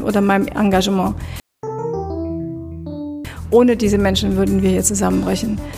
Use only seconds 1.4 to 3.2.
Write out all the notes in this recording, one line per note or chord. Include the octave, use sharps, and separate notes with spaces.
C3 A4
E3 A#4
E2 G4
E2 E4
E3
C3
E2
E3
F2 D4